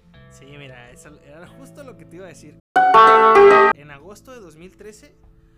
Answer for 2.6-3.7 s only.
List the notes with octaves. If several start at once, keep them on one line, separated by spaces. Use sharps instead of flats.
F#5
A3
E5
G4
D#5